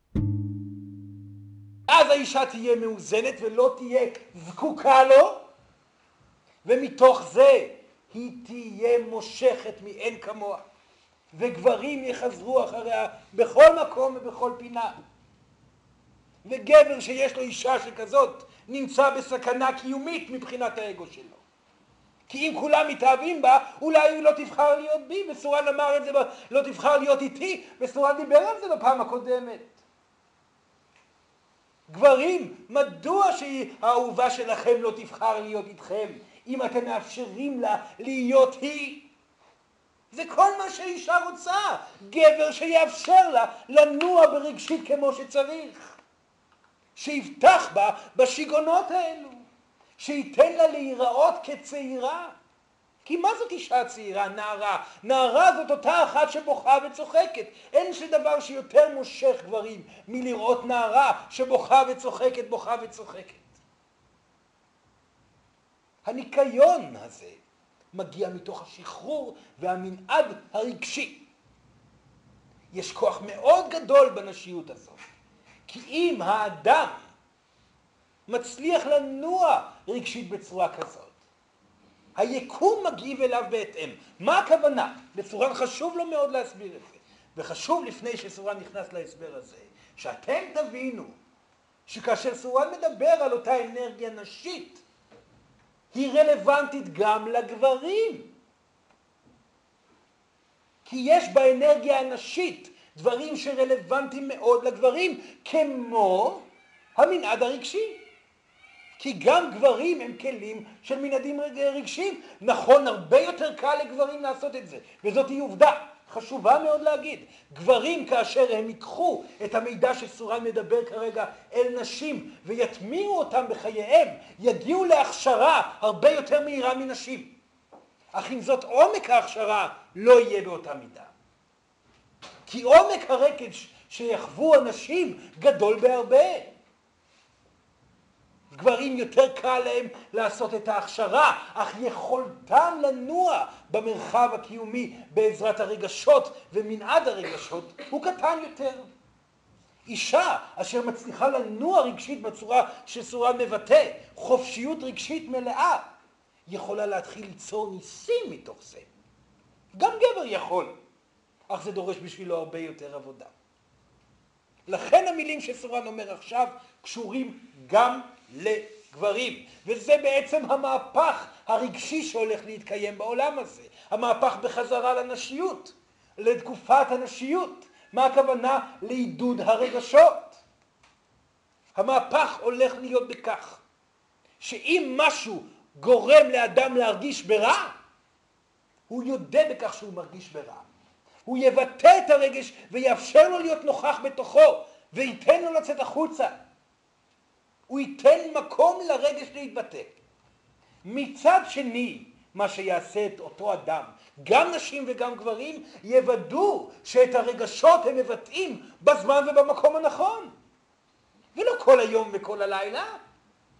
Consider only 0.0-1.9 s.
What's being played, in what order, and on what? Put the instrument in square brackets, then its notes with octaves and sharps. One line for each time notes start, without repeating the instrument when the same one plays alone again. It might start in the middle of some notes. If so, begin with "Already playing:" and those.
[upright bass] G#2 D4